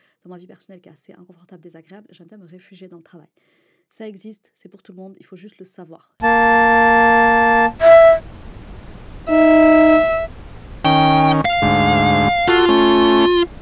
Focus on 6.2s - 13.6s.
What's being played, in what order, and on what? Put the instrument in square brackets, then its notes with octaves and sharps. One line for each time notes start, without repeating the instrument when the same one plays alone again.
[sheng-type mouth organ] A#3 A5
[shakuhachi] E5
[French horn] D#4 [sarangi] E5
[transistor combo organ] D#3 C#4 [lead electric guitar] G5
[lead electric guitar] F5
[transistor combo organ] D2 G#2
[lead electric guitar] F4 [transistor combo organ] F#4 A4
[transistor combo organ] A3 C#4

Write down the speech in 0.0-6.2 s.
dans ma vie personnelle qui est assez inconfortable, désagréable, j'aime bien me réfugier dans le travail. Ça existe, c'est pour tout le monde, il faut juste le savoir.